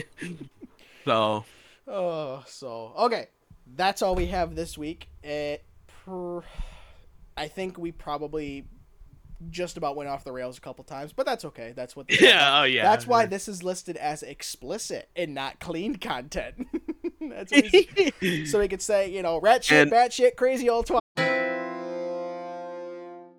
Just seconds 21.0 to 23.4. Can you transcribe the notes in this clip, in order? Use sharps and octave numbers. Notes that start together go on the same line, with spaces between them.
F3 C4 E4 B4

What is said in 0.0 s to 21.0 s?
so Oh, so okay, that's all we have this week. It, pr- I think we probably just about went off the rails a couple times, but that's okay. That's what. Yeah, oh yeah. That's why this is listed as explicit and not clean content. so we could say, you know, rat shit, And- bat shit, crazy old twat.